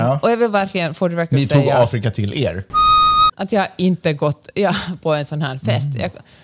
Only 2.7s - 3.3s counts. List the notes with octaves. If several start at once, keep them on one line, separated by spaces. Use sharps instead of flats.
D#6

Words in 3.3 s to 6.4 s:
att jag inte gått ja, på en sån här fest. Jag,